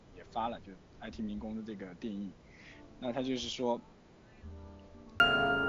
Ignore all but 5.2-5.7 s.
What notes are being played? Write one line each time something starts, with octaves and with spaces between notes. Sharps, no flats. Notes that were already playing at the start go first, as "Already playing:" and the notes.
Already playing: F6